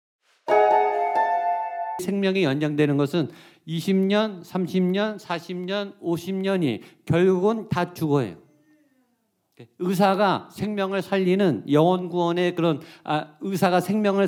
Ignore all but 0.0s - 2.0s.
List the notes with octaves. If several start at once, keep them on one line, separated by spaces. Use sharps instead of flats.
G#4 D#5 F#5 A#5
F#5 A5
F5
A5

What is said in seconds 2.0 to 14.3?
생명이 연장되는 것은 20년, 30년, 40년, 50년이 결국은 다 죽어요. 의사가 생명을 살리는 영원 구원의 그런 아, 의사가 생명을